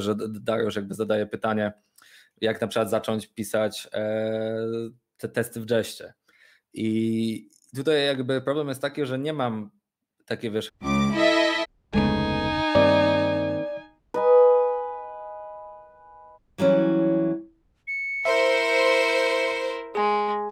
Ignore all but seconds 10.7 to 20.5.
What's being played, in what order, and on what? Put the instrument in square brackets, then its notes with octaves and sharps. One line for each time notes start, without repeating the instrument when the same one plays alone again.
[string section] C#2 D6
E4 A4 D#5 E5
[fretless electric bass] F1 D2 C#3 [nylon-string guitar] G#3 A3 B3 [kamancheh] D#4 G#5
[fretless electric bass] G2 [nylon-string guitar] D#3 A#3 C4 [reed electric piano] D5
[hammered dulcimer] B4 D#5 G#5
[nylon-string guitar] E3 F#3 G3 C#4
[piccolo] C#7
[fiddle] E4 A#4 [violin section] C5 [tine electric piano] E5
[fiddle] G#3 [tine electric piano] G#4 G#5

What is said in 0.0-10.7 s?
że Dariusz jakby zadaje pytanie, jak na przykład zacząć pisać e, te testy w Jeście. I tutaj jakby problem jest taki, że nie mam takiej wiesz